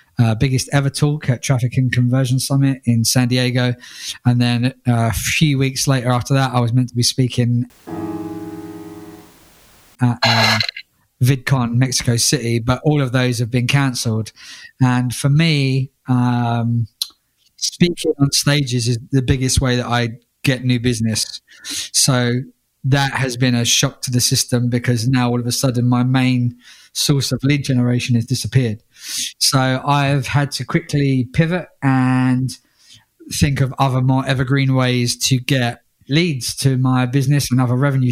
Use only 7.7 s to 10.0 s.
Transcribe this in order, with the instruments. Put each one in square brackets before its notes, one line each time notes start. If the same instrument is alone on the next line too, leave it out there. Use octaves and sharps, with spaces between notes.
[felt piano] F2 G#2 E3 G#3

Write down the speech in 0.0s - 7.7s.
uh, biggest ever talk at Traffic and Conversion Summit in San Diego. And then uh, a few weeks later after that, I was meant to be speaking